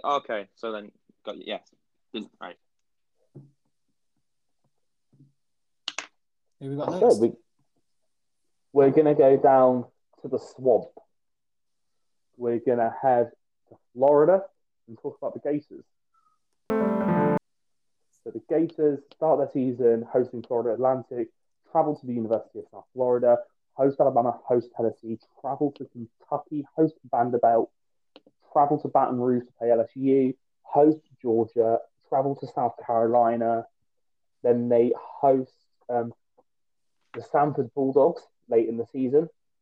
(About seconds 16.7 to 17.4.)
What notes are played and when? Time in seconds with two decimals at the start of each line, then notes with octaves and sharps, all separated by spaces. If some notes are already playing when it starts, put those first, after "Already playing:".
Already playing: A3 C4
16.81 G3
17.01 G3
17.08 F3
17.16 D3